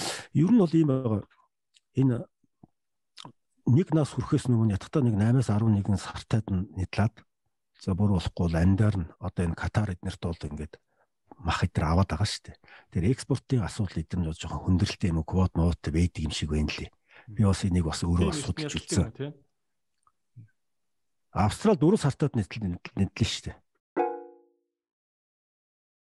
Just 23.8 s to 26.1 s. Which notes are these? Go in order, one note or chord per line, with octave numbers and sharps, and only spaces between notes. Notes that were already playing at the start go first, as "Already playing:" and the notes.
D4 F4 A#4 B4 F#5 G#5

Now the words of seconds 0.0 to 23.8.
ер нь бол ийм байгаа. Энэ нэг нас хүрэхээс өмнө ятгатаа нэг 8-аас 11 сартад нь нэдлээд за бүр болохгүй л амдаар нь одоо энэ Катар эднэрт бол ингээд мах эдэр аваад байгаа шүү дээ. Тэр экспортын асуудал эдэр нь жоохон хүндрэлтэй юм уу квот нуут байдаг юм шиг байна лээ. Би бас энийг бас өөрөө судалж үзсэн. Австрал 4 сартад нэтлэн нэтлэн шүү дээ.